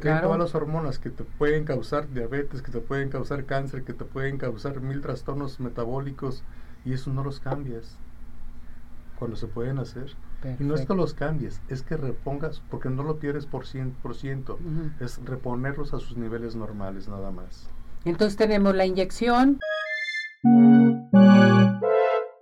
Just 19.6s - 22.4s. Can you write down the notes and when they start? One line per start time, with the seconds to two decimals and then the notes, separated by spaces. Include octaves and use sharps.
19.61 D#5 G#6
19.83 A6 C7
20.44 C#3 A#3 F#5
21.12 A#2 G3 C#5 G#5 D6 F#6
21.81 A4 B4 C5 E5 F5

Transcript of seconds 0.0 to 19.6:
caen todas las hormonas que te pueden causar diabetes, que te pueden causar cáncer, que te pueden causar mil trastornos metabólicos y eso no los cambias cuando se pueden hacer. Y no es que los cambies, es que repongas, porque no lo tienes por 100%, es reponerlos a sus niveles normales nada más. Entonces tenemos la inyección,